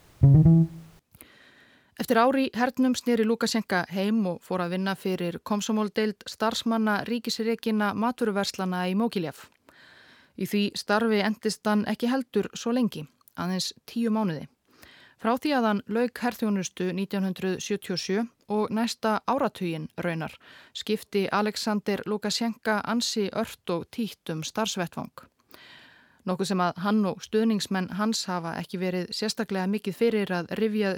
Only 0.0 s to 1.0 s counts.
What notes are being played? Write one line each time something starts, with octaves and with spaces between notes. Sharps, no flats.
C#3
D#3
E3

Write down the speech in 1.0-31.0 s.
Eftir ári hernum snýri Lukasjenka heim og fór að vinna fyrir komsomóldeild starfsmanna ríkisreikina maturverslana í Mókiljaf. Í því starfi endist hann ekki heldur svo lengi, aðeins tíu mánuði. Frá því að hann lauk herþjónustu 1977 og næsta áratugin raunar skipti Alexander Lukasjenka ansi ört og títt um starfsvettvang. Nokkuð sem að hann og stuðningsmenn hans hafa ekki verið sérstaklega mikið fyrir að rifjað